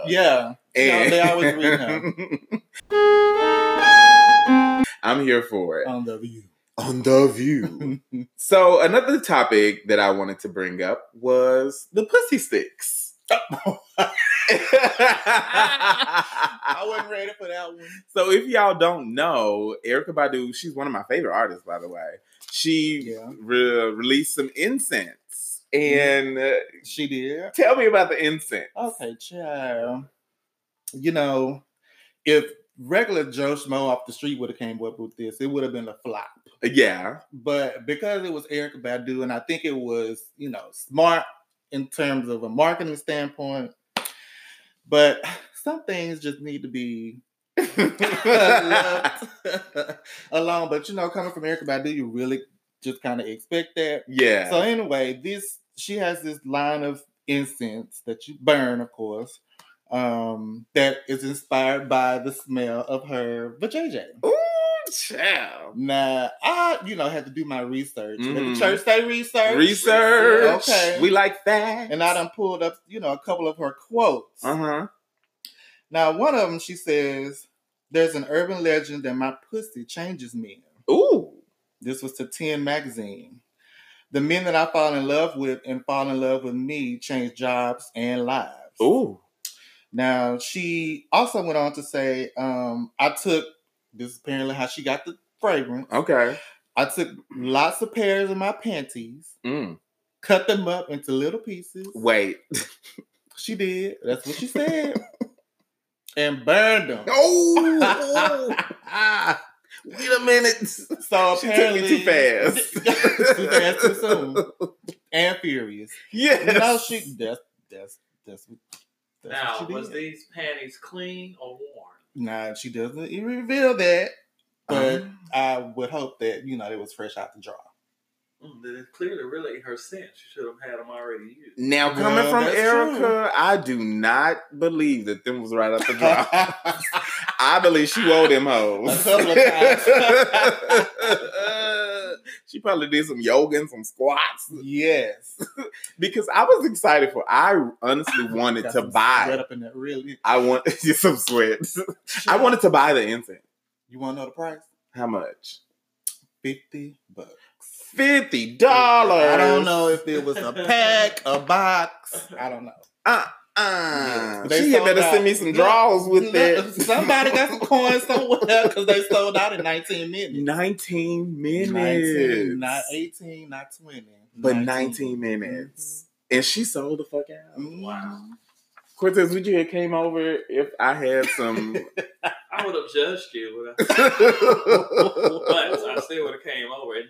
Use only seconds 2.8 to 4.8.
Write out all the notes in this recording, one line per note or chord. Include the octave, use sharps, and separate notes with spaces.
G#4
D#4 A4
G#5
C4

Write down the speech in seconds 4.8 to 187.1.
I'm here for it. on the view. On the view. so another topic that I wanted to bring up was the pussy sticks. I wasn't ready for that one. So if y'all don't know, Erykah Badu, she's one of my favorite artists, by the way. She Yeah. re- released some incense, and uh, She did. tell me about the incense. Okay, child. You know, if regular Joe Schmo off the street would have came up with this, it would have been a flop. Yeah, But because it was Erykah Badu, and I think it was, you know, smart in terms of a marketing standpoint. But some things just need to be alone. But you know, coming from Erykah Badu, you really just kind of expect that. yeah. So anyway, this she has this line of incense that you burn, of course, um, that is inspired by the smell of her vajayjay. Ooh, child. Now, I, you know, had to do my research. Mhm. the church say research. Research. Okay. We like that. And I done pulled up, you know, a couple of her quotes. Uh huh. Now, one of them, she says, "There's an urban legend that my pussy changes men." Ooh. This was to 10 magazine. The men that I fall in love with and fall in love with me change jobs and lives. Ooh. Now, she also went on to say, um, I took, this is apparently how she got the fragrance. Okay. I took lots of pairs of my panties, Mm. cut them up into little pieces. Wait. She did. That's what she said. and burned them. Oh. Wait a minute. So She took apparently, me too fast. too fast, too soon, and furious. Yes. No, she. That's that's that's what. That's Now, what she was did. these panties clean or worn? Nah, she doesn't even reveal that. But Um, I would hope that you know it was fresh out the jar. Mm, clearly really her scent. She should have had them already used. now coming Well, from Erykah, true. I do not believe that them was right up the draw. I believe she wore them hoes. A couple of she probably did some yoga and some squats yes, because I was excited for. I honestly wanted Got to some buy. sweat up in there. Really, I want some sweat. I wanted to buy the incense. You want to know the price? How much? Fifty bucks. Fifty dollars. I don't know if it was a pack, a box. I don't know. Uh, uh, they she had better out. send me some draws with that. Somebody got some coins somewhere because they sold out in 19 minutes. 19 minutes. 19, not 18, not 20. but 19 minutes. And she sold the fuck out. Wow. Cortez, would you have came over if I had some? I would have judged you, but I, but I still would have came over and